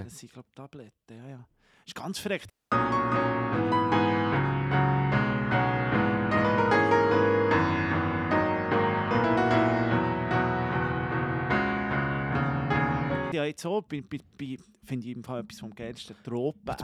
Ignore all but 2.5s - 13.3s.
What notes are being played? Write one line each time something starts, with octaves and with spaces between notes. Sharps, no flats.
B1 A#2 F#3 C#4 D#6
C#6
B1 A#2 F#3 C#4 D#6
G#2 E3 B3
B5
G#2 E3 B3 G#5
C#2 C#3 F#3
C#2 C#3 F#3 F#5
B1 B2 G#3 C#4
B1 B2 G#3 C#4 F#5
A#1 G#2 E3 G#3 B3
A#1 G#2 E3 G#3 B3 D#5
B4
A#4
G#2 E3 A#3 C#4 G#4
A#4
G#2 E3 A#3 C#4 B4
G#1 F#2 E3 B3
G#1 F#2 E3 B3
G#1 G#2 D#3 F#3 A#3 D#5
G#1 G#2 D#3 F#3 A#3
B1 A#2 A#3 B4
E4
F#4
B1 A#2 A#3 E4
E2 B2 F#3
E2 B2 F#3 F#4
F#1 E2 B2
F#1 E2 B2
C#2 C#3 G#3 F#4
C#2 C#3 G#3
E1 D#2 C#3
E1 D#2 C#3 G#4
F#3 C#4